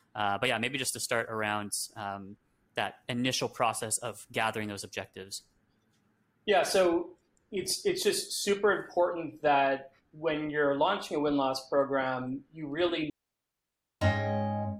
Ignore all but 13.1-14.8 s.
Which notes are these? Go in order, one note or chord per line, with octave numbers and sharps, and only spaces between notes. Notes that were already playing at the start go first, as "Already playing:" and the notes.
G#2 G#3 C#4 C#5 D#5 G5